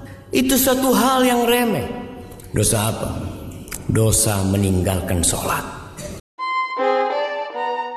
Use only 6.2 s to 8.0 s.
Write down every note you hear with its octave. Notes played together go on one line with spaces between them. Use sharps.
C6
C4 G#4
D5 A5
B3 A#5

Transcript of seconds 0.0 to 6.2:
itu suatu hal yang remeh. Dosa apa? Dosa meninggalkan sholat